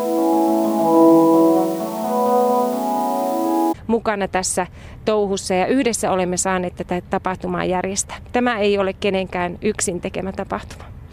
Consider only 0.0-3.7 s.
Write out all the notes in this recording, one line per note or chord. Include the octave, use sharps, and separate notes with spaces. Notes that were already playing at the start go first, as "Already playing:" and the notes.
Already playing: A3 B3 E4
C#4
A3
A3
G#3
E3
D#3
E3
F#3
F#3
A3
B3
B3
B3
C#4
D#4
E4
G#4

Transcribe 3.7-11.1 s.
mukana tässä touhussa ja yhdessä olemme saaneet tätä tapahtumaa järjestää. Tämä ei ole kenenkään yksin tekemä tapahtuma.